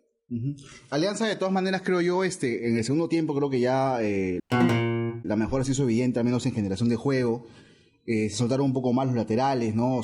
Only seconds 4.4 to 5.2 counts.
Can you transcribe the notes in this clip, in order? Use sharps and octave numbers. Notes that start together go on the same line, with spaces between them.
B2
F3
A#2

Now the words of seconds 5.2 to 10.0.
la mejora se hizo evidente, al menos en generación de juego. Eh, se soltaron un poco más los laterales, ¿no?